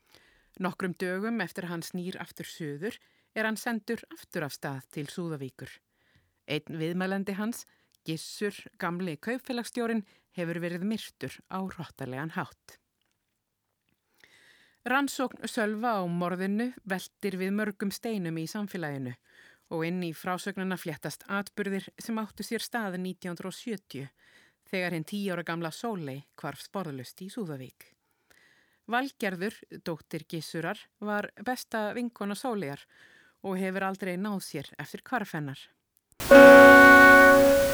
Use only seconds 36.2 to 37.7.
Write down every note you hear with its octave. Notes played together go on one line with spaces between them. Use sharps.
B3 C#4 F#4 C#5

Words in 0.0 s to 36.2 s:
Nokkrum dögum eftir hans nýr aftur söður er hann sendur aftur af stað til Súðavíkur. Einn viðmælandi hans, Gissur, gamli kaupfélagsstjórin, hefur verið myrtur á róttalegan hátt. Rannsókn Sölva á morðinu veldir við mörgum steinum í samfélaginu og inn í frásögnuna fléttast atbyrðir sem áttu sér staði 1970 þegar hinn tí ára gamla Sólei kvarf sporðlust í Súðavík. Valgerður, dóttir Gissurar, var besta vinkona sólegar og hefur aldrei náð sér eftir kvarfennar.